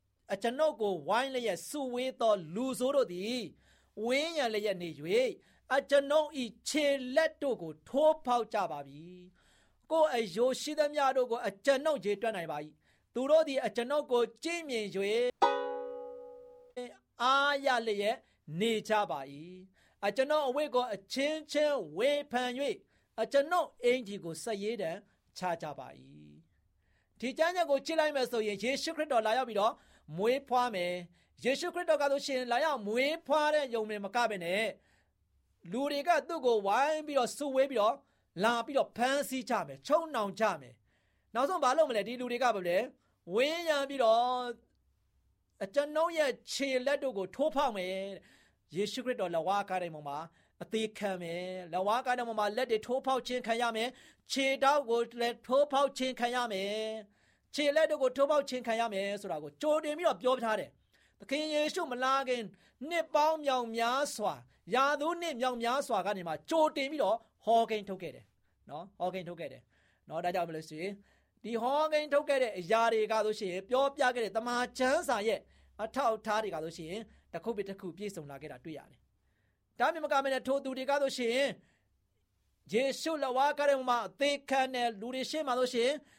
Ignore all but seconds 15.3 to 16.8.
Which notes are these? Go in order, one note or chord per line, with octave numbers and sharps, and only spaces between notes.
C#4 G#4 B4 A#5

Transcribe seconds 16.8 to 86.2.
အာရလျက်နေကြပါ၏အကျွန်ုပ်အဝိတ်ကိုအချင်းချင်းဝေဖန်၍အကျွန်ုပ်အင်ကြီးကိုဆက်ရေးတံချကြပါ၏ဒီကျမ်းချက်ကိုကြည့်လိုက်မယ်ဆိုရင်ယေရှုခရစ်တော်လာရောက်ပြီးတော့မွေးဖွားမယ်ယေရှုခရစ်တော်ကဆိုရှင်လာရောက်မွေးဖွားတဲ့ယုံတွေမကပဲနဲ့လူတွေကသူ့ကိုဝိုင်းပြီးတော့စုဝေးပြီးတော့လာပြီးတော့ဖမ်းဆီးကြမယ်ချုံနှောင်ကြမယ်နောက်ဆုံးဘာလုပ်မလဲဒီလူတွေကဘာလဲဝင်းရံပြီးတော့အကျွန်ုပ်ရဲ့ခြေလက်တို့ကိုထိုးဖောက်မယ်ယေရှုခရစ်တော်လက်ဝါးကားတဲ့ပုံမှာအသေးခံမယ်လက်ဝါးကားတဲ့ပုံမှာလက်တွေထိုးဖောက်ခြင်းခံရမယ်ခြေတောက်ကိုလည်းထိုးဖောက်ခြင်းခံရမယ်ခြေလက်တို့ကိုထိုးဖောက်ခြင်းခံရမယ်ဆိုတာကိုကြိုတင်ပြီးတော့ပြောထားတယ်သခင်ယေရှုမလာခင်နှစ်ပေါင်းမြောင်များစွာယာသူနှစ်မြောင်များစွာကနေမှကြိုတင်ပြီးတော့ဟောကိန်းထုတ်ခဲ့တယ်နော်ဟောကိန်းထုတ်ခဲ့တယ်နော်ဒါကြောင့်မလို့ဆိုရင်ဒီဟောကိန်းထုတ်ခဲ့တဲ့အရာတွေကဆိုရှင်ပြောပြခဲ့တဲ့တမန်ကျမ်းစာရဲ့အထောက်အထားတွေကဆိုရှင်တစ်ခုပြီးတစ်ခုပြည့်စုံလာခဲ့တာတွေ့ရတယ်ဒါမြင်မကမနဲ့ထိုသူတွေကဆိုရှင်ယေရှုလဝါကရမအသေးခံတဲ့လူတွေရှင်းမှာဆိုရှင်